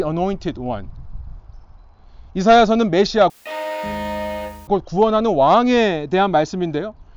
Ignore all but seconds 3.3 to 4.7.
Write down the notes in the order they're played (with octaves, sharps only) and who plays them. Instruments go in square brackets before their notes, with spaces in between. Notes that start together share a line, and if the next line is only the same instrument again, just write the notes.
[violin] D#4 [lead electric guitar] C5 D#5
[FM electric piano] G#1 D#2 G#3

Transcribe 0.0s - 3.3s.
anointed one. 이사야서는 메시아